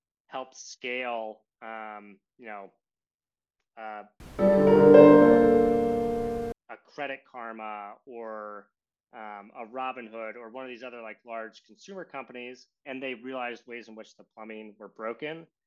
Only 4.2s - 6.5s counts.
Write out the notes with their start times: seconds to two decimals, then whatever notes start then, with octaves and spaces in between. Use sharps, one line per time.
4.39 G3 A4
4.57 D3
4.67 A#4
4.75 D3
4.94 D4 C5
5.13 A#3
5.22 A4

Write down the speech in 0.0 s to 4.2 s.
help scale um, you know uh,